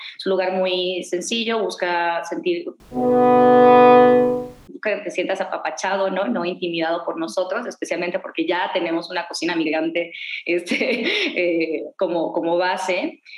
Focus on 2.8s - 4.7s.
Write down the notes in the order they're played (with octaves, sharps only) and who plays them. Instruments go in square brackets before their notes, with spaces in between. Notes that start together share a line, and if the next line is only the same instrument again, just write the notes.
[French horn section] B2 D3 B3